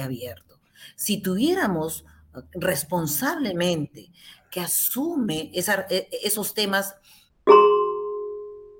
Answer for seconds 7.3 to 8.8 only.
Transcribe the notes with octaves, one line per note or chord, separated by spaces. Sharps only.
F#4 G#4 A#5 C6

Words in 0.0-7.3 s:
abierto. Si tuviéramos uh, responsablemente que asume e, esos temas